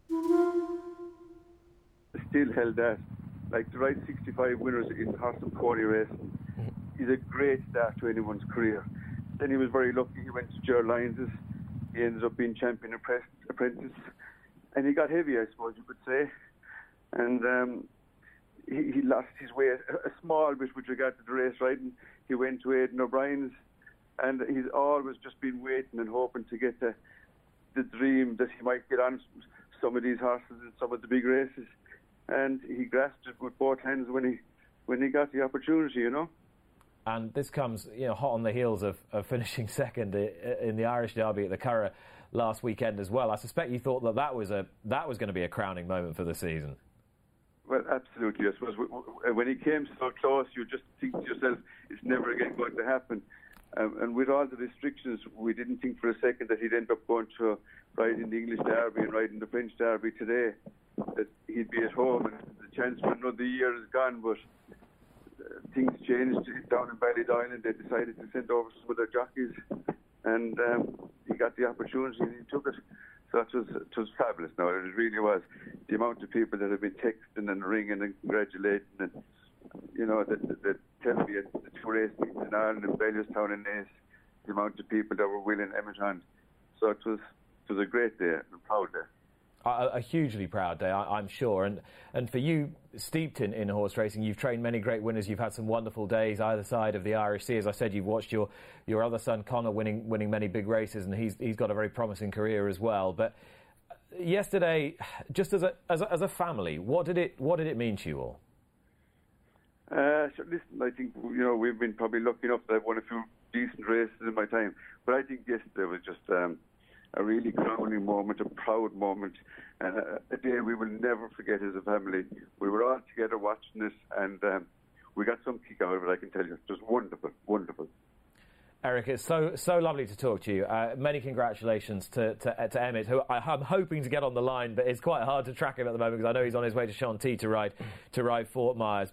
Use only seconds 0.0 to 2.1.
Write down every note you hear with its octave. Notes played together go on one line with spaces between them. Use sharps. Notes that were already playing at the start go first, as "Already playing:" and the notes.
E4
E4
F4